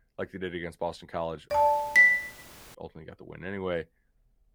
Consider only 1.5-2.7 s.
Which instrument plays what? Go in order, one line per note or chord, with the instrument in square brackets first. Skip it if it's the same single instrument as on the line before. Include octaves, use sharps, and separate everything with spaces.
[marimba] D5 A5
[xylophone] B6